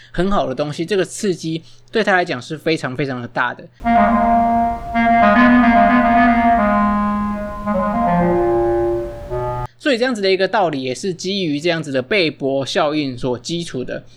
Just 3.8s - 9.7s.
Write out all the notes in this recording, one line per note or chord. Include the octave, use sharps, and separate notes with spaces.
A#3
G#3
A#3
A#3
A#3
G#3
B3
B3
A#3
G#3
B3
A#3
B3
A#3
G#3
G#3
F#3
G#3
A#3
F3
A#2
B2